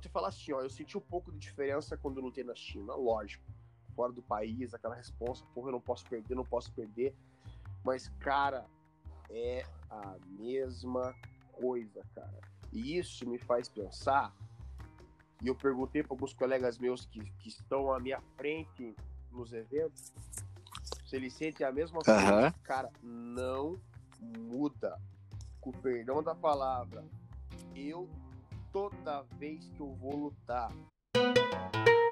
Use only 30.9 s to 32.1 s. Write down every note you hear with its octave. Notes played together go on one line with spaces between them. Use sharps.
B3
B4
F#2
A2
A#4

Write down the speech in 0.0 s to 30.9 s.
te falar assim, ó, eu senti um pouco de diferença quando eu lutei na China, lógico. Fora do país, aquela resposta, porra, eu não posso perder, não posso perder. Mas, cara, é a mesma coisa, cara. E isso me faz pensar. E eu perguntei para alguns colegas meus que, que estão à minha frente nos eventos se eles sentem a mesma coisa. Cara, não muda com o perdão da palavra, eu, toda vez que eu vou lutar,